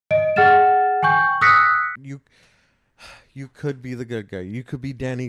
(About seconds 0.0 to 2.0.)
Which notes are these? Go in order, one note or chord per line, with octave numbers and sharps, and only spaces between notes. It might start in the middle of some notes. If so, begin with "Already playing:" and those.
D#5 D7
G#4 F#5 F6 A6 E7
G5 G#5 C#6 G6
D#6 E6 F#6 A#6 B6 C#7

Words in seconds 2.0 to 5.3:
you. You could be the good guy. You could be Danny